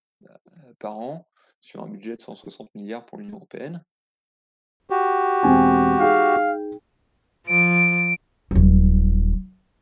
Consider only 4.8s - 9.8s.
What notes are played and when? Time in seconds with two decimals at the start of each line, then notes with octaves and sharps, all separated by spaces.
4.90 F#4 G4
5.43 E1 C4 G#5
6.00 D#4 G#4 F5 G5
7.47 F3 D7
8.51 D#1 F#3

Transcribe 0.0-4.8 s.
euh, par an, sur un budget de 160 milliards pour l'Union européenne,